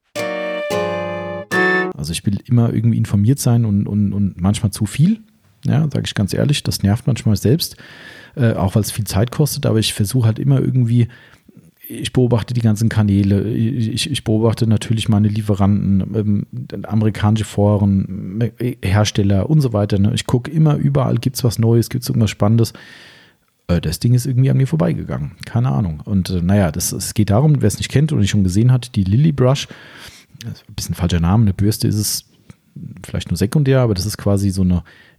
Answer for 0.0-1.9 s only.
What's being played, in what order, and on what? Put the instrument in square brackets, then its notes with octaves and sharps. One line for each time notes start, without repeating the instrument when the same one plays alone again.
[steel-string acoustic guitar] F#3 A#3 D#4 [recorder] D5
[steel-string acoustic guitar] G2 F3 G#4
[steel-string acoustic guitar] E3 D#4 A4 [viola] F#3 [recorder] A6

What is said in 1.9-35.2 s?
Also, ich will immer irgendwie informiert sein und, und, und manchmal zu viel. Ja, sage ich ganz ehrlich, das nervt manchmal selbst, äh, auch weil es viel Zeit kostet, aber ich versuche halt immer irgendwie ich beobachte die ganzen Kanäle, ich, ich beobachte natürlich meine Lieferanten, ähm, amerikanische Foren, Hersteller und so weiter. Ne? Ich gucke immer überall, gibt es was Neues, gibt es irgendwas Spannendes. Äh, das Ding ist irgendwie an mir vorbeigegangen. Keine Ahnung. Und äh, naja, das, es geht darum, wer es nicht kennt und ich schon gesehen hat, die Lily Brush, ein bisschen falscher Name, eine Bürste ist es vielleicht nur sekundär, aber das ist quasi so eine